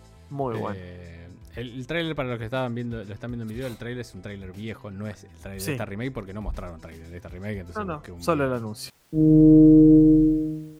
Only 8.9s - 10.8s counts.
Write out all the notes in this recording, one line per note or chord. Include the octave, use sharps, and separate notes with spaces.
F1 D#3